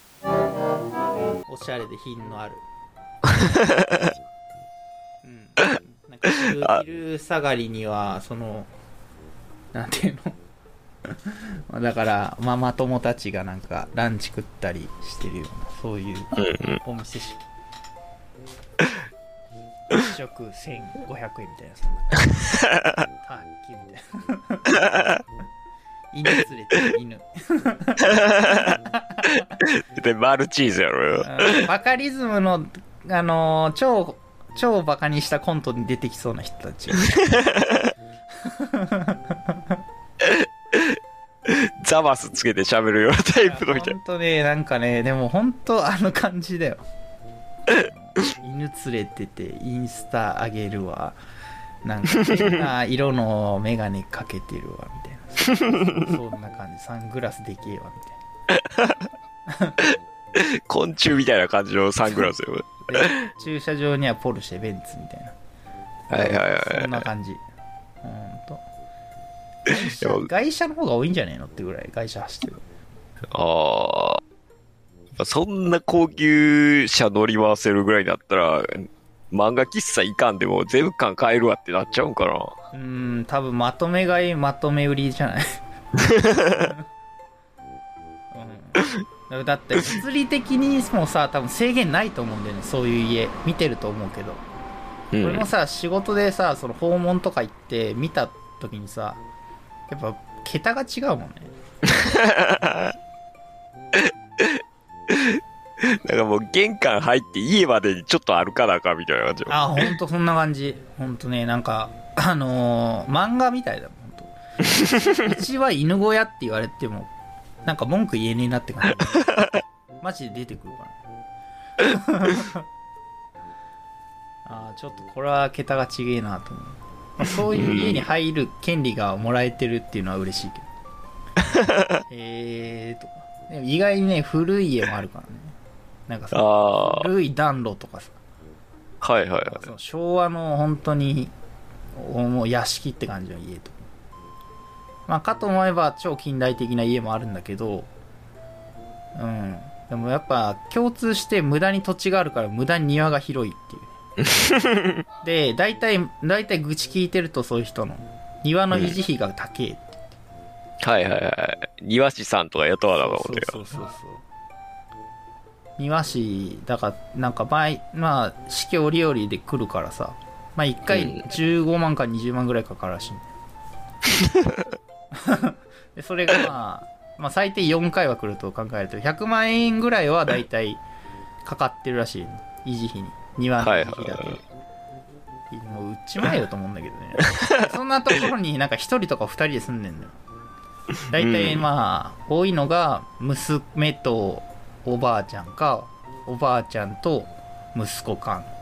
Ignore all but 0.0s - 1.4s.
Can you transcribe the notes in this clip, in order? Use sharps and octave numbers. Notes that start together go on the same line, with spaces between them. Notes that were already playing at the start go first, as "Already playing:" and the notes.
D#2 C3 E3 G3 C#4 D5
C3 D#3 G3 A#3
A#2
G2 C3 B3 E4
F#2 A#2 D3 G#3